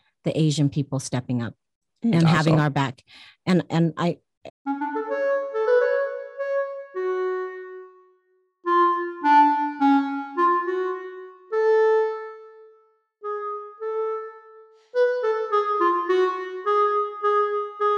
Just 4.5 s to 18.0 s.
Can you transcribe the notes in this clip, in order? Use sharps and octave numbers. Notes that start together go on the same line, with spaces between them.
C#4
D4
A4
C#5
A4
B4
C#5
C#5
F#4
F4
D4
C#4
F4
F#4
A4
G#4
A4
B4
A4
G#4
F4
F#4
G#4
G#4
G#4